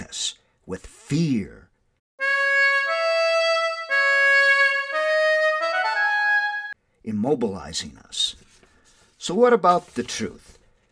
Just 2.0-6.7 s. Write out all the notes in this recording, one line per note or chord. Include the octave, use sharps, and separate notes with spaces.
C#5
E5
C#5
D#5
E5
F#5
A5
G#5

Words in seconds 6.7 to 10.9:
immobilizing us. So, what about the truth?